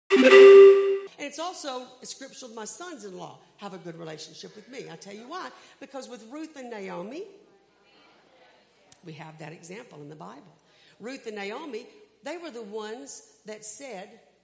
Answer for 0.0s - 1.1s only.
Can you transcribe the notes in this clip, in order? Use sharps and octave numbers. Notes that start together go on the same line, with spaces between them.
G4
C4
C5
G4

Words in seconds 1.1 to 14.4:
And it's also scriptural that my sons-in-law have a good relationship with me. I tell you why. Because with Ruth and Naomi, we have that example in the Bible. Ruth and Naomi, they were the ones that said,